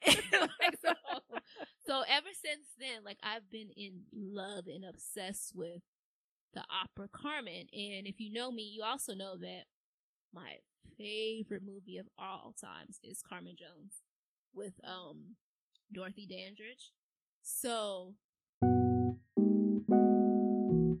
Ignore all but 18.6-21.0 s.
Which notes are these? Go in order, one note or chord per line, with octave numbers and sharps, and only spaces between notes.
F#2 A#2 B3 F#4 F#5
G#3 A#3 D#4 G4
G#3 A3 B3 F#4 D#5 F#5
C2 E3 A#3 F#4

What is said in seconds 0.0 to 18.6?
Like, so, so ever since then like I've been in love and obsessed with the opera Carmen. And if you know me you also know that my favorite movie of all times is Carmen Jones with um Dorothy Dandridge. So